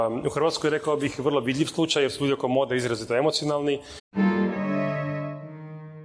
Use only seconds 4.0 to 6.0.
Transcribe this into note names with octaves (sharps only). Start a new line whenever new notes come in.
F#3 G3 A#3 D#4 F4 A4
D3 C#5 D#5 E5
D#3